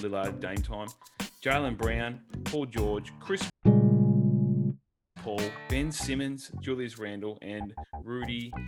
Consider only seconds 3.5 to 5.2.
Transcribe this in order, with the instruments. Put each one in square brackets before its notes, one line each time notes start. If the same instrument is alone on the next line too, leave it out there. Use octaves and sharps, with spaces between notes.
[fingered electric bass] A#2 C#3 G3 G#3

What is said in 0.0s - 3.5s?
Lillard, Dame time, Jaylen Brown, Paul George, Chris